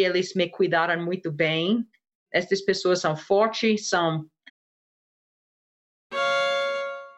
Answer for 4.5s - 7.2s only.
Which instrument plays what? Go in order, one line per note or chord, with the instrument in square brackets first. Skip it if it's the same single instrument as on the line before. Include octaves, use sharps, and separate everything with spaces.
[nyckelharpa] C#5 F5